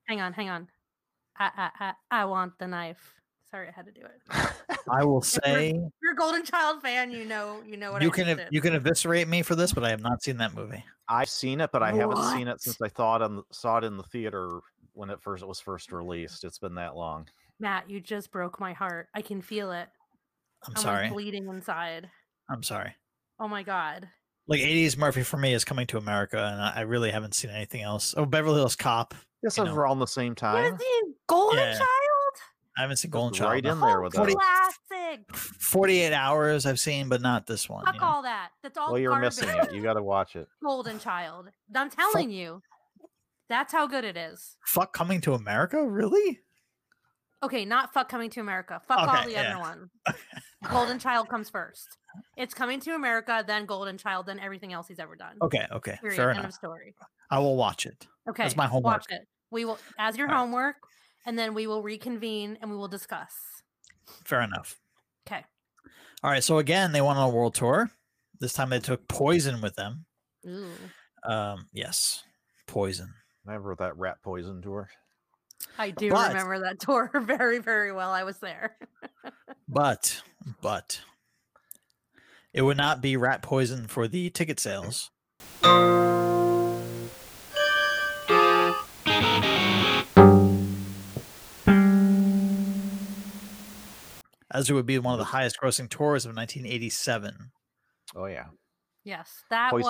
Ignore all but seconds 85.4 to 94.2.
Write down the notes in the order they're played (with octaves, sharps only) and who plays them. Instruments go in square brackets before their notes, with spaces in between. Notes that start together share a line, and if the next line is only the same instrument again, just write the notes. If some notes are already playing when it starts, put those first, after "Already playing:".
[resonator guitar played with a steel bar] A#2 F3 [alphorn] F4 [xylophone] C5 D#6
[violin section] D5 G6 G#6 [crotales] F#7
[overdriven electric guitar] F3 [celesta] G#4 [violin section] C5 G#5 A5 [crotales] D6 D#6
[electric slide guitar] D#4 G#4
G#2 B3 G4 A4 A#5
C#4 G4 D#5
G#2 G3 F#4 C5 F#5
C4 F#4 G#4
[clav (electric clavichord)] G2 F#3 G4 G#4
[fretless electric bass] G3 G#3